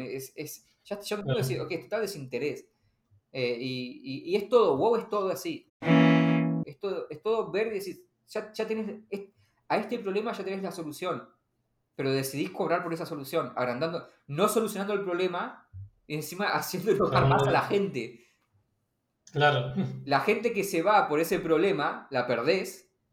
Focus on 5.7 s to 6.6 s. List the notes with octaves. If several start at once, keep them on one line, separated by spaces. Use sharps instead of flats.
E3 A#3 C#4